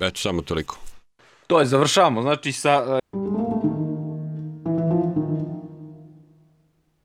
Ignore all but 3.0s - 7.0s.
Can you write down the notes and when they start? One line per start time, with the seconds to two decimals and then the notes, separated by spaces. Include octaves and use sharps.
3.13 G3
3.25 G#3
3.34 A3
3.38 A#3
3.51 A3
3.64 D#3
4.66 E3
4.78 E3
4.91 F3
5.16 D#3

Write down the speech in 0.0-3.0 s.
Eto samo toliko. To je, završavamo, znači sa